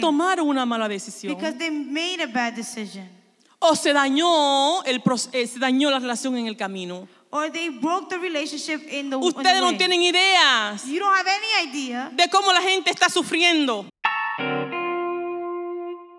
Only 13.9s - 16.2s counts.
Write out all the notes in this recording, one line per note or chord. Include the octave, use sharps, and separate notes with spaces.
A5 A#5 C#6 E6
D3 F#3 C4 A#4
F4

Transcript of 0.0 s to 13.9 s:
tomaron una mala decisión. because they made a bad decision. O se dañó, el, eh, se dañó la relación en el camino. Or they broke the relationship in the, in the Ustedes no way. tienen ideas You don't have any idea de cómo la gente está sufriendo.